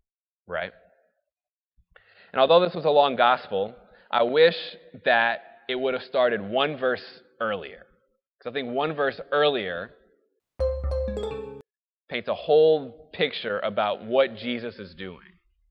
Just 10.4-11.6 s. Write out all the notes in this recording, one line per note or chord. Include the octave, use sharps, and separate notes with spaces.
C#2 C5
C#2
C5
G#3
G#4
A4
C#3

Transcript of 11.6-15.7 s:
paints a whole picture about what Jesus is doing.